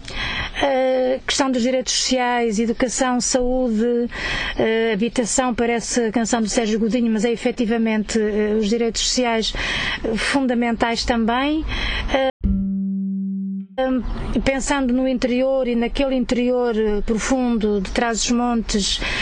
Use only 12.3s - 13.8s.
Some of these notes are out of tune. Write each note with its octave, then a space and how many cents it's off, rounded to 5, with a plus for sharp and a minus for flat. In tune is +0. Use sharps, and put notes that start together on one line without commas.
G3 -20